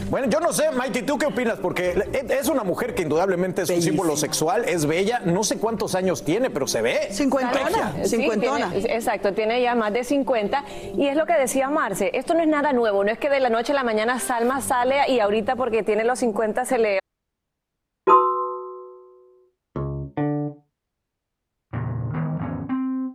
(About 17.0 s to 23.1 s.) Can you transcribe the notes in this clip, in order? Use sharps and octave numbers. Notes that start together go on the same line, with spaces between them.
F#4 B4 A5 C6 D#6 E6
C#2
D3
E2 G2 A#2 C#3
D#3 E3 G#3 B3
G#1 E2 C#4
C4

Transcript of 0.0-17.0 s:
Bueno, yo no sé, Mikey, ¿tú qué opinas? Porque es una mujer que indudablemente es un símbolo sexual, es bella, no sé cuántos años tiene, pero se ve. Cincuentona, sí, cincuentona. Tiene, exacto, tiene ya más de 50 y es lo que decía Marce, esto no es nada nuevo, no es que de la noche a la mañana Salma sale y ahorita porque tiene los 50 se le